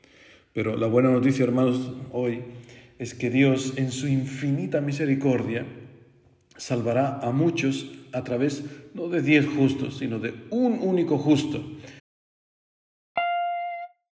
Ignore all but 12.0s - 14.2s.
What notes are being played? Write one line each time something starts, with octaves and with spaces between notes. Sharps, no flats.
F5